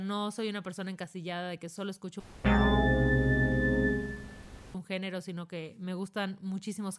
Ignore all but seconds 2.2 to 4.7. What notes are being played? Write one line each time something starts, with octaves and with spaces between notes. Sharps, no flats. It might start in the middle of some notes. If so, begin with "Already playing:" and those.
B1 C3 G#3 A6